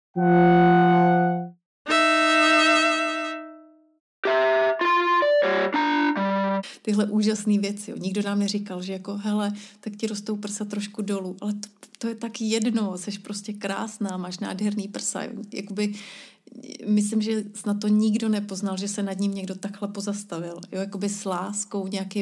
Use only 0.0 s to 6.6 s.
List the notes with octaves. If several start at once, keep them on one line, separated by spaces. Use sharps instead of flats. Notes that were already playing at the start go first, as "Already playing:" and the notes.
F3 F#5
D#4 E5
G4 E5
F4 C6
D5
G3 C#5
D4 A#5
G3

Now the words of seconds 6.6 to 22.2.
tyhle úžasné věci, jo. Nikdo nám neříkal, že jako hele, tak ti rostou prsa trošku dolů, ale to, to je tak jedno, jsi prostě krásná, máš nádherný prsa. Jo. Jakoby myslím, že snad to nikdo nepoznal, že se nad ním někdo takhle pozastavil. Jo, jakoby s láskou nějaký